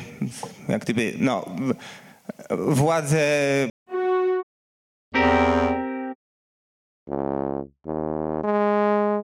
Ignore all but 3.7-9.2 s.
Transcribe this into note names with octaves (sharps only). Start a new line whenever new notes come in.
F#4
E2 C4 G4 A#4
C#2
D#2
G#3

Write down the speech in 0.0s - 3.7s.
jak gdyby, no, władze